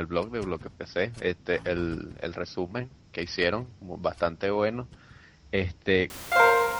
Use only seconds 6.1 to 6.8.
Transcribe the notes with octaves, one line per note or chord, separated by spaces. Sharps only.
A#4 C5 F5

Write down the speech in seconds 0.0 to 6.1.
el blog de Bloque PC, este, el, el resumen que hicieron, bastante bueno, este,